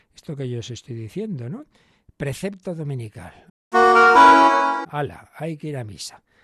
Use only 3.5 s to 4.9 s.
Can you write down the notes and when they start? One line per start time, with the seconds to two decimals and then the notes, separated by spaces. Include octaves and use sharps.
3.73 A#3 F#4
3.95 A#4
4.14 C#4 E4 B4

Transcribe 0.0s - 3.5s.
esto que yo os estoy diciendo, ¿no? Precepto dominical.